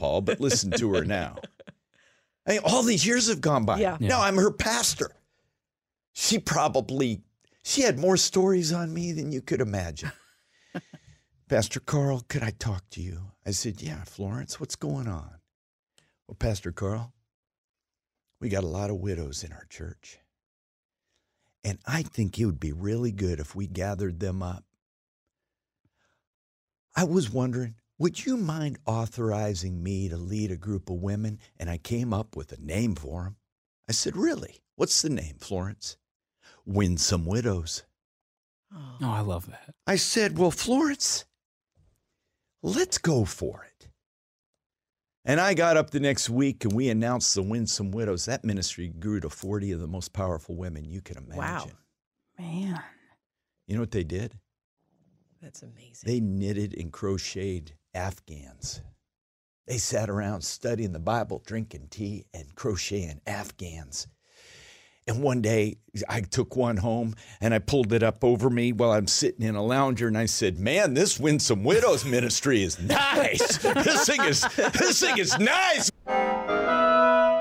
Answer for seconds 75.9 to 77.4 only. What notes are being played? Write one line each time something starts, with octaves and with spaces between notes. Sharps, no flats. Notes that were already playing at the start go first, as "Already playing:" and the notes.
G3 A3 B3 C4 D#4
F2 G#2 A#3 G#4 D#5 F5
B3 B4 E5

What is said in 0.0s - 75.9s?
hall, but listen to her now. I mean, all these years have gone by. Yeah. Now I'm her pastor. She probably she had more stories on me than you could imagine. Pastor Karl, could I talk to you? I said, Yeah, Florence, what's going on? Well, Pastor Karl, we got a lot of widows in our church. And I think it would be really good if we gathered them up. I was wondering, would you mind authorizing me to lead a group of women? And I came up with a name for them. I said, Really? What's the name, Florence? Winsome Widows. Oh, I love that. I said, Well, Florence, let's go for it. And I got up the next week and we announced the Winsome Widows. That ministry grew to 40 of the most powerful women you can imagine. Wow. Man. You know what they did? That's amazing. They knitted and crocheted Afghans. They sat around studying the Bible, drinking tea, and crocheting Afghans. And one day I took one home and I pulled it up over me while I'm sitting in a lounger and I said, Man, this Winsome Widows ministry is nice. this thing is this thing is nice,